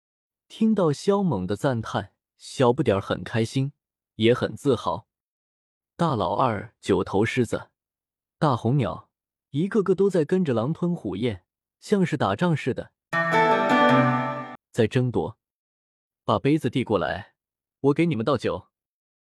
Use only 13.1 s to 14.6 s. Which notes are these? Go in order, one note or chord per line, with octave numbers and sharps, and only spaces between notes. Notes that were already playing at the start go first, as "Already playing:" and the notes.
E3
B3 E4 A4
G3
B3 D4
C3